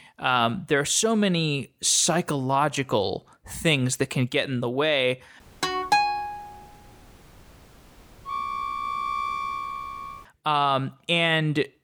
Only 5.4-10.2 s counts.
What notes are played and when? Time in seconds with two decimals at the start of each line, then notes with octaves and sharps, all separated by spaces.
5.63 F#4
5.92 G#5
8.26 C#6 D6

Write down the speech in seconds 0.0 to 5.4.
um, there are so many psychological things that can get in the way